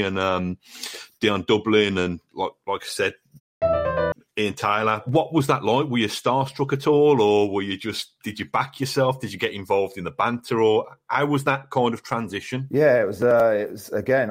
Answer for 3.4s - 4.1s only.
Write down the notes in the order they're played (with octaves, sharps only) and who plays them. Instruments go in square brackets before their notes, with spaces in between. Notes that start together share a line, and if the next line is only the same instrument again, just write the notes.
[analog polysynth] E2 [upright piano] E5
[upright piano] D5
C5
B4 D5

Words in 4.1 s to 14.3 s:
Ian Taylor. What was that like? Were you starstruck at all, or were you just did you back yourself? Did you get involved in the banter, or how was that kind of transition? Yeah, it was. Uh, it was again.